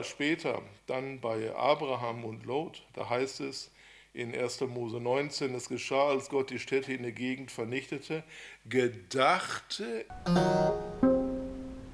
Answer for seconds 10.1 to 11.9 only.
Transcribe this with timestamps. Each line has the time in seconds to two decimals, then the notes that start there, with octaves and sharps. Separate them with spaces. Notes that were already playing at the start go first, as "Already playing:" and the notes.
Already playing: F#5
10.26 F3
10.36 D#3 F#3 F4
10.69 G#4
11.03 C4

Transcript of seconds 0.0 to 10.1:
später, dann bei Abraham und Lot, da heißt es in 1. Mose 19, es geschah, als Gott die Städte in der Gegend vernichtete, gedachte